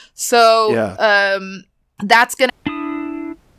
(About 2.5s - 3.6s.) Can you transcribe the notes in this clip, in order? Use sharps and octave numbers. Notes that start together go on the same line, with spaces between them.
D4 E4 D#6